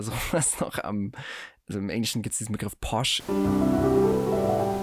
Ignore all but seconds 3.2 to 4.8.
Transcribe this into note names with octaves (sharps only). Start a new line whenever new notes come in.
G3 D4
C2 D4
C3 E4
F#4
C2
G4
G3 G4
A4
G3 B4
G3 F#4
E5
D5
A2
F#5
G3 G5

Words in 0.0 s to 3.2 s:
Also was noch am, also im Englischen gibt es diesen Begriff Posh.